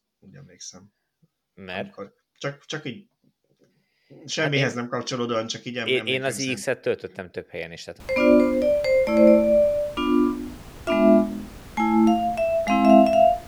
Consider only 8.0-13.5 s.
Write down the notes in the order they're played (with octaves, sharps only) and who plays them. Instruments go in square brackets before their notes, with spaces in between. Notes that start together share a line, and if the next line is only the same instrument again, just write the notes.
[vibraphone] C5
B3 D4 F4 D5
C5
D5
C5
A3 E4 D5
C5
D5
B3 D4 F4
G#3 B3 D4 F4 E5
A3 E4 G#5
F5
E5
G#3 C4 E4 F5
E5
F5
E5
F5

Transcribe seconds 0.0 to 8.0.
Úgy emlékszem. Mert? Amikor csak, csak így Semmihez hát nem kapcsolódóan, csak így Én, én az X-et töltöttem több helyen is, tehát